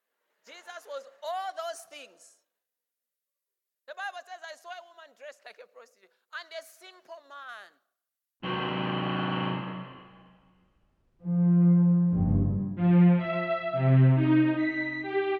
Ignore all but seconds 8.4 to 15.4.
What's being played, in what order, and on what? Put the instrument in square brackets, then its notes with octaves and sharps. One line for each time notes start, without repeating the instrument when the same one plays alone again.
[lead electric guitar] C3 F#3
[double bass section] F3
F#1 G2
[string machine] F3
E5
C3
D#4
B6
G4